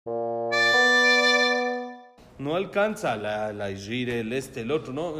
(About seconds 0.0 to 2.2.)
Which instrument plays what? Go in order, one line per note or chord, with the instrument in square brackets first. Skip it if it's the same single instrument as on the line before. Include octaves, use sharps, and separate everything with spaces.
[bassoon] A#2
[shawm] D5
[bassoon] B3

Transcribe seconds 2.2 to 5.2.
no alcanza la, la el este, el otro, ¿no?